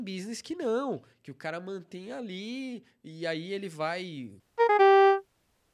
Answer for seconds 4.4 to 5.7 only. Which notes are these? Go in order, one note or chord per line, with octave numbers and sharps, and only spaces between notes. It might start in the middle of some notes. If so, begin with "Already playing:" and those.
A#4
G#4
G4